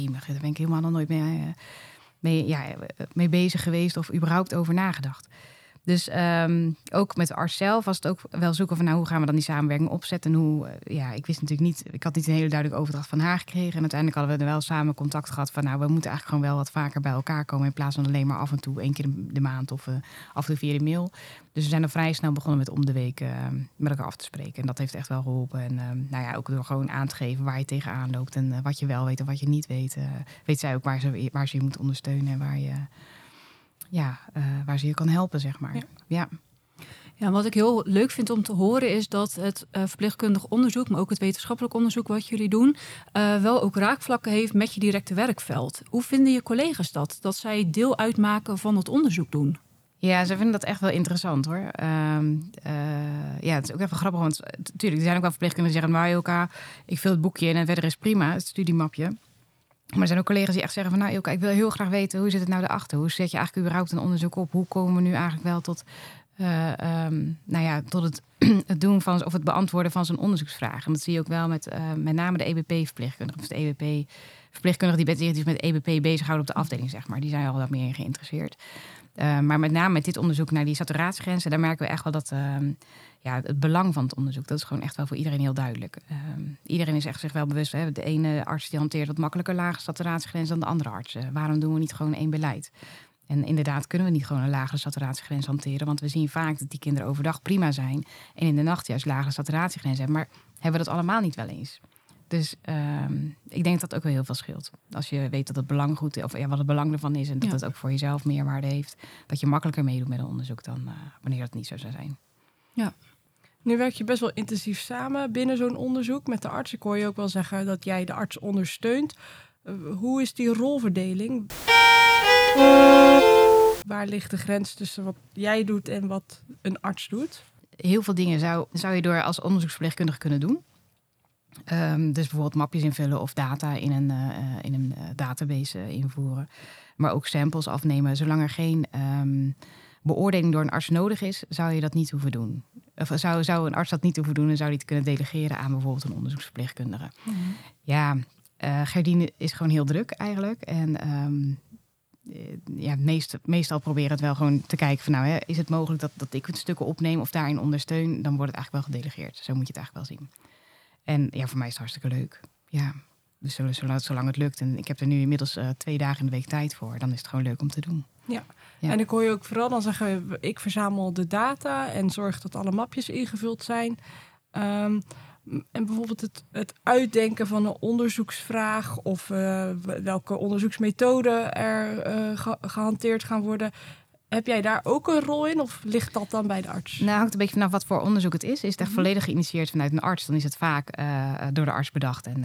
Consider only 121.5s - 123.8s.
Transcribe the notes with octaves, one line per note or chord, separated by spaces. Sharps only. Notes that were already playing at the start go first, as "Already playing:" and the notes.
A#4 G5
G#4 B4
C#4 F4 C5
A4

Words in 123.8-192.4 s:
Waar ligt de grens tussen wat jij doet en wat een arts doet? Heel veel dingen zou, zou je door als onderzoeksverpleegkundige kunnen doen. Um, dus bijvoorbeeld mapjes invullen of data in een, uh, in een uh, database uh, invoeren. Maar ook samples afnemen. Zolang er geen um, beoordeling door een arts nodig is, zou je dat niet hoeven doen. Of zou, zou een arts dat niet hoeven doen en zou die het kunnen delegeren aan bijvoorbeeld een onderzoeksverpleegkundige. Mm -hmm. Ja, Uh, Gerdine is gewoon heel druk eigenlijk. En ehm, ja, meest, meestal proberen het wel gewoon te kijken van nou, hè, is het mogelijk dat, dat ik het stukken opneem of daarin ondersteun, dan wordt het eigenlijk wel gedelegeerd. Zo moet je het eigenlijk wel zien. En ja, voor mij is het hartstikke leuk. Ja, dus zolang, zolang het lukt. En ik heb er nu inmiddels uh, twee dagen in de week tijd voor. Dan is het gewoon leuk om te doen. Ja. ja. En ik hoor je ook vooral dan zeggen, ik verzamel de data en zorg dat alle mapjes ingevuld zijn. Um, en bijvoorbeeld het, het uitdenken van een onderzoeksvraag of uh, welke onderzoeksmethoden er uh, gehanteerd gaan worden. Heb jij daar ook een rol in of ligt dat dan bij de arts? Nou, hangt een beetje vanaf wat voor onderzoek het is. Is het echt mhm. volledig geïnitieerd vanuit een arts, dan is het vaak uh, door de arts bedacht en,